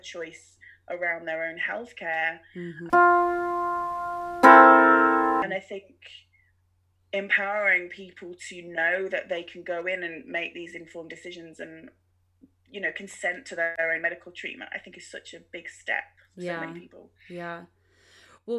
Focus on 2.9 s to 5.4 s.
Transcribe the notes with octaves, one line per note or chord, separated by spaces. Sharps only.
F4
C4 E4 A4 A#4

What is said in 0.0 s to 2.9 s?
choice around their own healthcare. Mm-hmm.